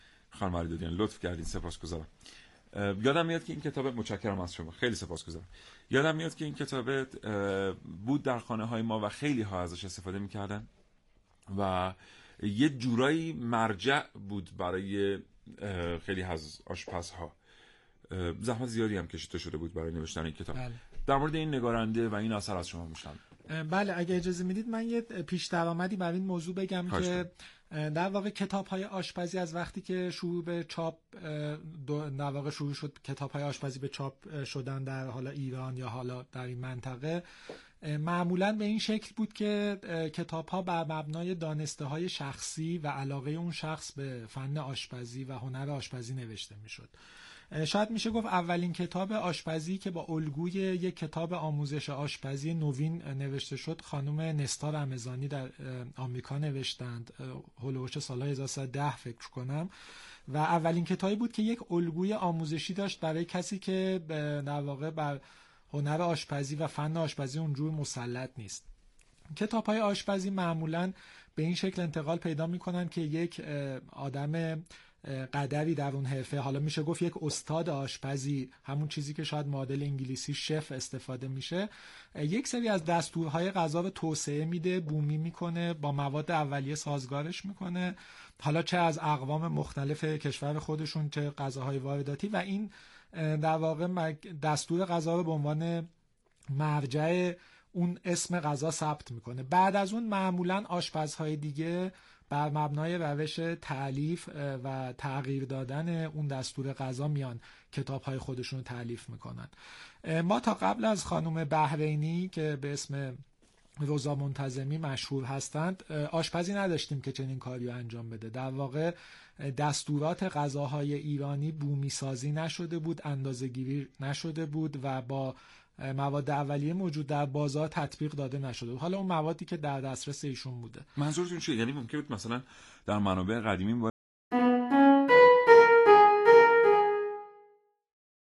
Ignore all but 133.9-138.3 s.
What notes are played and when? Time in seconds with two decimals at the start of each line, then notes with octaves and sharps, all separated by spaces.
134.32 B3
134.71 C#4
135.09 B4
135.47 A#4
135.86 G#4
136.26 A#4
136.64 G#4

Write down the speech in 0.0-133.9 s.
خانم علی لطف کردین. سپاسگزارم. یادم میاد که این کتاب متشکرم از شما. خیلی سپاسگزارم یادم میاد که این کتاب بود در خانه های ما و خیلی ها ازش استفاده می‌کردن و یه جورایی مرجع بود برای خیلی از آشپزها. زحمت زیادی هم کشیده شده بود برای نوشتن این کتاب. بله. در مورد این نگارنده و این اثر از شما میشن بله اگه اجازه می‌دید من یه پیش درآمدی برای این موضوع بگم که در واقع کتاب های آشپزی از وقتی که شروع به چاپ در واقع شروع شد کتاب های آشپزی به چاپ شدن در حالا ایران یا حالا در این منطقه معمولا به این شکل بود که کتاب ها بر مبنای دانسته های شخصی و علاقه اون شخص به فن آشپزی و هنر آشپزی نوشته می‌شد. شاید میشه گفت اولین کتاب آشپزی که با الگوی یک کتاب آموزش آشپزی نوین نوشته شد خانم نستار امزانی در آمریکا نوشتند. هلوش سال 1910 فکر کنم. و اولین کتابی بود که یک الگوی آموزشی داشت برای کسی که در واقع بر هنر آشپزی و فن آشپزی اونجور مسلط نیست. کتاب های آشپزی معمولا به این شکل انتقال پیدا می‌کنن که یک آدم قدری در اون حرفه. حالا میشه گفت یک استاد آشپزی همون چیزی که شاید معادل انگلیسی شف استفاده میشه. یک سری از دستورهای غذا رو توسعه میده بومی می‌کنه با مواد اولیه سازگارش می‌کنه. حالا چه از اقوام مختلف کشور خودشون چه غذاهای وارداتی. و این در واقع دستور غذا رو به عنوان مرجع اون اسم غذا ثبت می‌کنه. بعد از اون معمولا آشپزهای دیگه بر مبنای روش تعلیف و تغییر دادن اون دستور غذا میان کتاب های خودشون رو تعلیف می‌کنن ما تا قبل از خانم بحرینی که به اسم روزا منتظمی مشهور هستند آشپزی نداشتیم که چنین کاری رو انجام بده. در واقع دستورات غذاهای ایرانی بومی سازی نشده بود اندازه گیری نشده بود و با مواد اولیه موجود در بازار تطبیق داده نشده حالا اون موادی که در دسترس ایشون بوده. منظورتون چیه؟ یعنی ممکن بود مثلا در منابع قدیمی